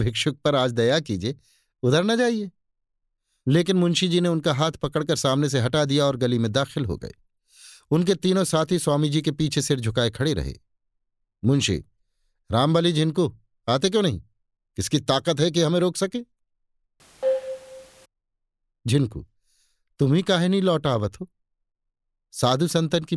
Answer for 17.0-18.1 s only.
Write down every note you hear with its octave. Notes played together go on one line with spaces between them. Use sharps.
C5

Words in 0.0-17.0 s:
भिक्षुक पर आज दया कीजिए, उधर न जाइए। लेकिन मुंशी जी ने उनका हाथ पकड़कर सामने से हटा दिया और गली में दाखिल हो गए। उनके तीनों साथी स्वामी जी के पीछे सिर झुकाए खड़े रहे। मुंशी रामबली जिनको आते क्यों नहीं? किसकी ताकत है कि हमें रोक सके?